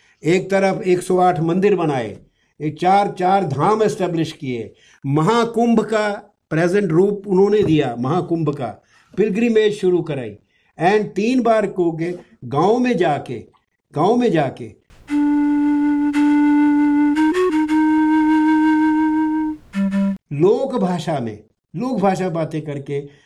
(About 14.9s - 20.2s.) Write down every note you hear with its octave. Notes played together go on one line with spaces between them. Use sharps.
D4
D4
D#4
F#4
D#4
D#4
G3
G3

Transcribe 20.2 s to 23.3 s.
लोक भाषा में, लोक भाषा बातें करके,